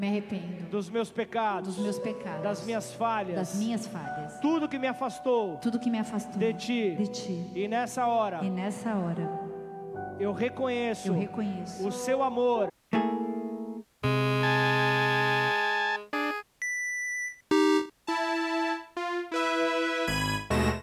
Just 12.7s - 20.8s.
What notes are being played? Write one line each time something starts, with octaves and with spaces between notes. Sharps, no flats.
A3 A#3 E4 G#4
C3 G#3
G#5 A5
D4 G#4
B6
D#4 G4
E4 A5
F4
E4 B4 E5
G#1 B5 G#6 D#7
D#2 B2 G#3 A3 A#6 E7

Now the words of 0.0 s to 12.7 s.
me arrependo dos meus pecados. Dos meus pecados. Das minhas falhas. Das minhas falhas. Tudo que me afastou. Tudo que me afastou de ti. De ti. E nessa hora. E nessa hora eu reconheço, eu reconheço o seu amor,